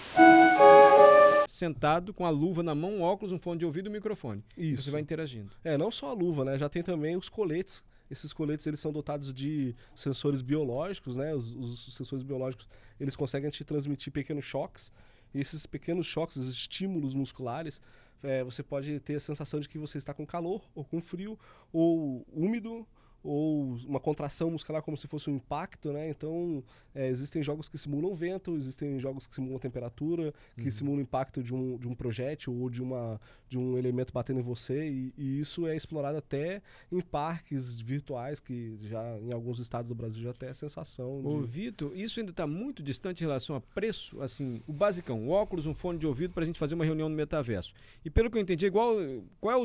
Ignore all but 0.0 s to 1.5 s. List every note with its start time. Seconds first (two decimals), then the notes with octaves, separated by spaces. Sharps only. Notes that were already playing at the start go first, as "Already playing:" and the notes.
0.16 E4 F#5
0.56 G#4 C#5
0.99 D5